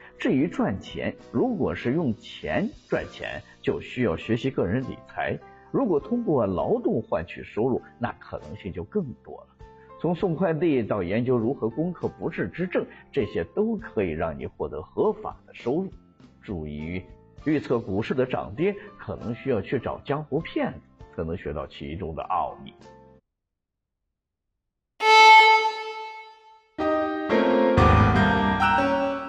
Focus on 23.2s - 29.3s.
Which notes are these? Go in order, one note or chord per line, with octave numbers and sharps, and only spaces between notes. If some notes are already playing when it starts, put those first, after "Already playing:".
A4
D#4 G4 D#5
A3 A#3 C4 C#4 F4 A#4
D#1 G#1 D#2 A3 B3 D6
C2 G2 A#3 G6
G5 A#5 E6 F#6 E7
C#4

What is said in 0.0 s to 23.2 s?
至于赚钱，如果是用钱赚钱，就需要学习个人理财；如果通过劳动换取收入，那可能性就更多了。从送快递到研究如何攻克不治之症，这些都可以让你获得合法的收入。注意，预测股市的涨跌，可能需要去找江湖骗子才能学到其中的奥秘。